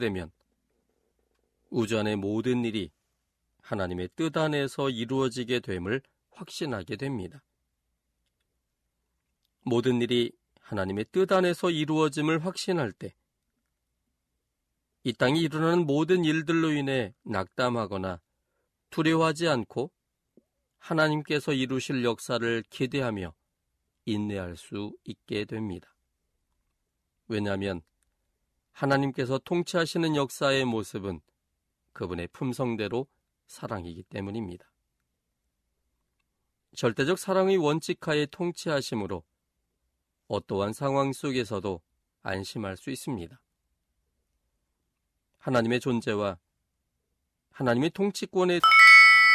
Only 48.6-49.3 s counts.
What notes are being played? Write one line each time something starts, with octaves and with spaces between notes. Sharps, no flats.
E6
C#7
B6
C#7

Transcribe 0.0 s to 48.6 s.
되면 우주 안의 모든 일이 하나님의 뜻 안에서 이루어지게 됨을 확신하게 됩니다. 모든 일이 하나님의 뜻 안에서 이루어짐을 확신할 때, 이 땅이 일어나는 모든 일들로 인해 낙담하거나 두려워하지 않고 하나님께서 이루실 역사를 기대하며 인내할 수 있게 됩니다. 왜냐하면 하나님께서 통치하시는 역사의 모습은 그분의 품성대로 사랑이기 때문입니다. 절대적 사랑의 원칙하에 통치하심으로 어떠한 상황 속에서도 안심할 수 있습니다. 하나님의 존재와 하나님의 통치권에